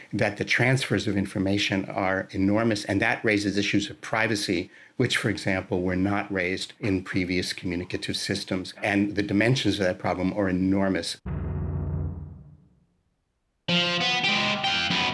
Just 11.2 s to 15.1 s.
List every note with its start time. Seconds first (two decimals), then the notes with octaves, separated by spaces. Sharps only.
11.26 C2 F2 D3 F#3
13.69 F3
14.01 B3
14.24 G#3 G4
14.64 F5 G5
14.90 F#2 B3